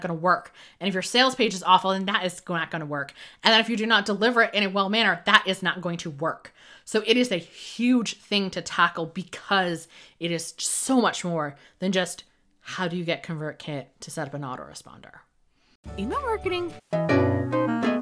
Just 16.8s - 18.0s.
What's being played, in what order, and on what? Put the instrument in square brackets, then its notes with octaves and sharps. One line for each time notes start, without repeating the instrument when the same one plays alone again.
[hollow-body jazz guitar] E3 [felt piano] D#5
[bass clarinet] G2 [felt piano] B2 C#4 A#6 [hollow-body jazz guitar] E4 B4 D5
[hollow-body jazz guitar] D#4 [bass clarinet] C5
[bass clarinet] A#3
[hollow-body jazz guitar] A3 G#4 D#5 [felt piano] B3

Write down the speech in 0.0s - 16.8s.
going to work. And if your sales page is awful, then that is not going to work. And then if you do not deliver it in a well manner, that is not going to work. So it is a huge thing to tackle because it is so much more than just how do you get ConvertKit to set up an autoresponder. Email marketing